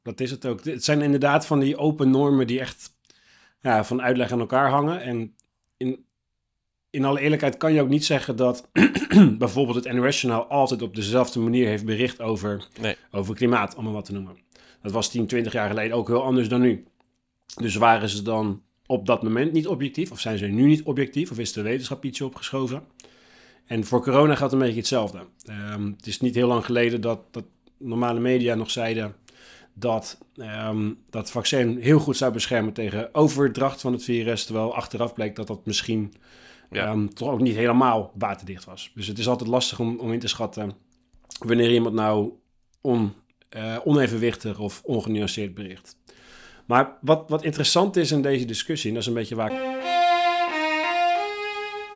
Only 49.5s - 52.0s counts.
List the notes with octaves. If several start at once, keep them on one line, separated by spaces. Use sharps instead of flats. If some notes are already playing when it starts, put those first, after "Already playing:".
Already playing: C4
F4
D#4
F4
G#4